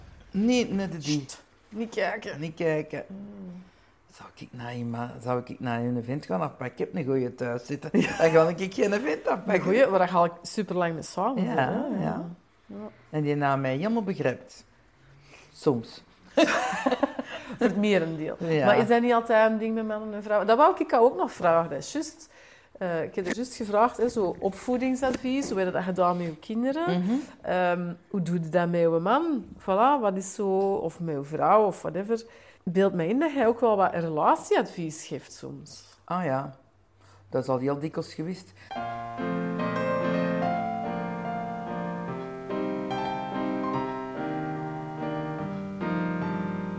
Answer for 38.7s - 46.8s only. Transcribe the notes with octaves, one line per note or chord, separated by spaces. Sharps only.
G5
A#2 F5
F3 A3 C4
A#2 D#5
C5
D5
F3 A3 C4
D#5
A2 F5
F3 A#3 D4
A2 F5
F3 A#3 D4
C3
G3 C4 D#4
C3 G5
A5
G5
G3 C4 D#4
C6
C3 A#5
D#3 A#3 D4
C3
D#3 A#3 D4
G2
F3 A#3 D#4
G2 A5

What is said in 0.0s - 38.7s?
niet net die. Niet kijken. Niet kijken. Zou ik naar iemand, zou ik naar hun vent gaan afpakken? Ik heb een goeie thuis zitten. Dan ga ik geen vent Maar afpakken. goeie, waar ga ik super lang mee samen Ja, hè? ja. En die na mij helemaal begrijpt. Soms. Voor het merendeel. Ja. Maar is dat niet altijd een ding met mannen en vrouwen? Dat wou ik jou ook nog vragen. Dat is juist. Eh, ik heb er juist gevraagd, hè, zo opvoedingsadvies. Hoe heb je dat gedaan met je kinderen? Mhm. Ehm, hoe doe je dat met je man? Voilà, wat is zo... Of met je vrouw, of whatever. Beeld mij in dat jij ook wel wat relatieadvies geeft soms. Ah ja, dat is al heel dikwijls geweest.